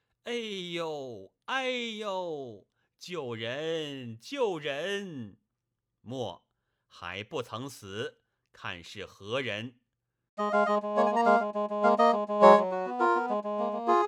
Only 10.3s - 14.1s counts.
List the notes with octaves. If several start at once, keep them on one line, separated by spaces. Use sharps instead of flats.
G#3 D#5
G#3 F5
G#3 D#5
G#3
A#3 C#5
G#5
A#3 A#5
G#3 F5
G#3
G#3
G#3
A#3 F5
A#3 D#5
G#3
G#3
F#3 C#5
F#3
F#4
B3
F4 A#4
B3
G#3
G#3
A#3
A#3
F4 G#4